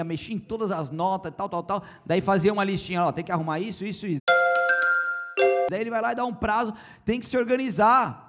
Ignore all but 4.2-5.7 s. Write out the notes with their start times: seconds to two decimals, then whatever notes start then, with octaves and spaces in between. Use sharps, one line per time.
4.28 C5 F5 F6
4.56 F6
4.69 G6
4.82 F6
5.37 G4 C5 F5